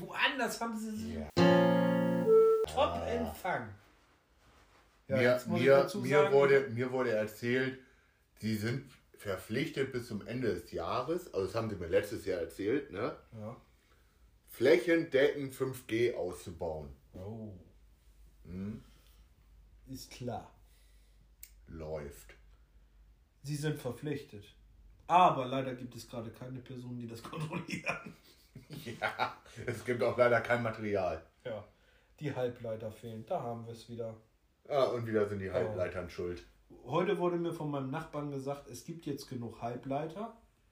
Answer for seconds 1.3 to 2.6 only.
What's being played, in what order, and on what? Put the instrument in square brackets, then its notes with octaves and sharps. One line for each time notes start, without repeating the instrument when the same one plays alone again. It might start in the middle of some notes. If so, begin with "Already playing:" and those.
[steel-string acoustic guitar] A#2 F3 C#4
[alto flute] A4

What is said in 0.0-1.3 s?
Woanders haben sie so einen Ja.